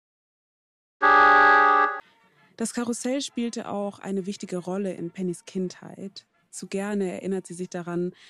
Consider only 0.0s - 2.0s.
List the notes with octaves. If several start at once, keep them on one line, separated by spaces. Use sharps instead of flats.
D4 G4 G#4 C#5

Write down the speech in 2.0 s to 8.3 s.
Das Karussell spielte auch eine wichtige Rolle in Pennys Kindheit. Zu gerne erinnert sie sich daran,